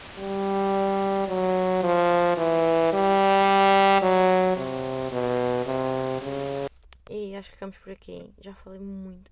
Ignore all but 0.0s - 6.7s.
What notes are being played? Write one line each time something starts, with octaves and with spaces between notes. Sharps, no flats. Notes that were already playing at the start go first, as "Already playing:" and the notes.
G3
F#3
F3
E3
G3
F#3
C3
B2
C3
C#3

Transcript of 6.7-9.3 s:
E acho que ficamos por aqui. Já falei muito.